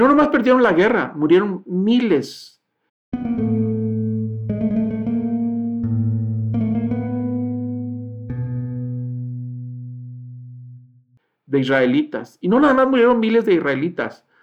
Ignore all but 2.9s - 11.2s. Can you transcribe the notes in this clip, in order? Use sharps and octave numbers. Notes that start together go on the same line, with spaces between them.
B3
A#3
A2 A3
G#3
A3
G#3
A3
A3
A#3
A2
A#3
A3
A#3
B3
B2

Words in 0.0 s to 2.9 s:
no nomás perdieron la guerra, murieron miles